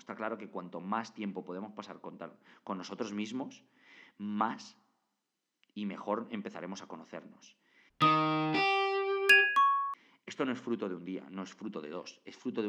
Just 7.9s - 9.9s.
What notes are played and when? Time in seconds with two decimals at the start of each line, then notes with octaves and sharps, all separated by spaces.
8.02 D#3 D#6
8.54 G4
9.29 G#6 D#7 F7
9.56 C#6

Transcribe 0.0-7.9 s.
Está claro que cuanto más tiempo podemos pasar con, con nosotros mismos, más y mejor empezaremos a conocernos.